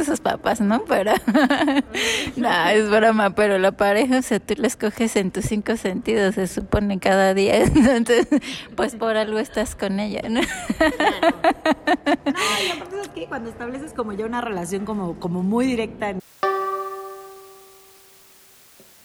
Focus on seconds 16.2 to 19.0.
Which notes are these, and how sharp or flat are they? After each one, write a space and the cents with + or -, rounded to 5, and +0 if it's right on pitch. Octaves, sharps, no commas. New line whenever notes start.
G4 -25 D5 +0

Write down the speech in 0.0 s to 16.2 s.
esos papás, no? Pero, no, es broma, pero la pareja, o sea, tú la escoges en tus cinco sentidos, se supone cada día, entonces, pues por algo estás con ella, ¿no? Ay, aparte es que cuando estableces como ya una relación como, como muy directa en